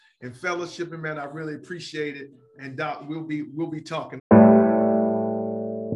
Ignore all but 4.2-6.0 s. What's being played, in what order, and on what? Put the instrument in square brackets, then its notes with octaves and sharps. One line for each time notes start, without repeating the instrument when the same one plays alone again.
[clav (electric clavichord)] A2 G3 A3 B4